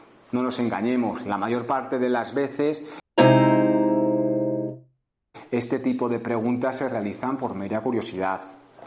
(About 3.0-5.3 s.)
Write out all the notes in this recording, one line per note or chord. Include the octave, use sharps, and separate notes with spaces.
C3 G#3 D#4 E4 C5 A#5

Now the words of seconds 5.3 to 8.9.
este tipo de preguntas se realizan por mera curiosidad.